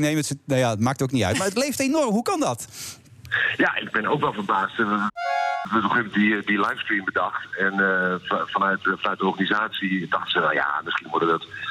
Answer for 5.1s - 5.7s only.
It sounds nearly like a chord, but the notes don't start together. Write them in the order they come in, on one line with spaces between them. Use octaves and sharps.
F5 F#5 C#5 G#5